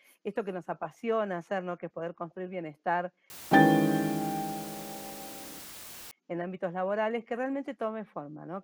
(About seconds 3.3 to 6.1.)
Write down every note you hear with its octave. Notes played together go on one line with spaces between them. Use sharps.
D#3 E3 G#3 C#4 G5 A6